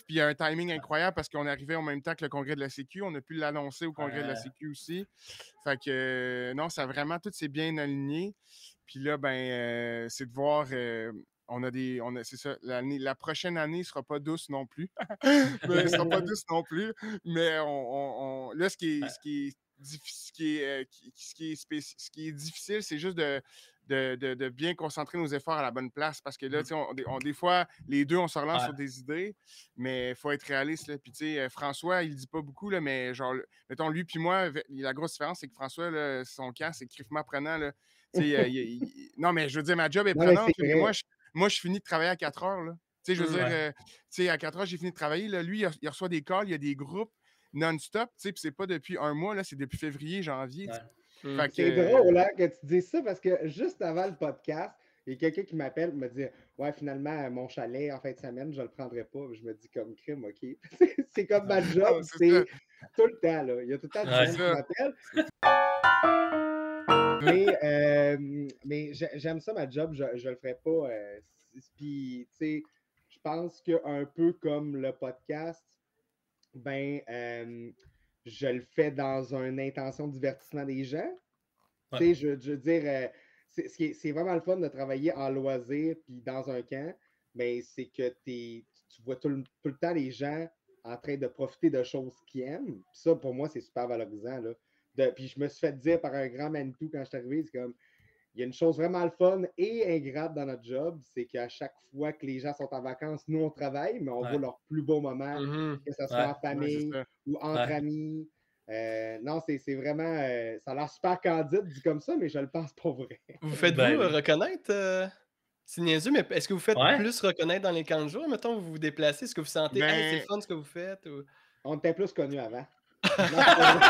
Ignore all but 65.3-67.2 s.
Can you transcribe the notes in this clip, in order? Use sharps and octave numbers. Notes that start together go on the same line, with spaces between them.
C#5 F#5 G#5 A5 D6 A6
G5 B5 C6 F6 F#6 A6
E4 F5 D6 E6
D#4
F#1 A#4 E6 F7